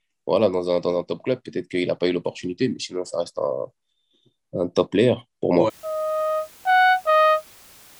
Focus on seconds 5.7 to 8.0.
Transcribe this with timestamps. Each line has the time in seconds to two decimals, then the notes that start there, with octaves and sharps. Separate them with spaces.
5.85 D#5
6.66 F#5
7.07 D#5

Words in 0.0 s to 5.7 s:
voilà, dans un, dans un top club. Peut-être qu'il n'a pas eu l'opportunité, mais sinon, ça reste un, un top player pour moi.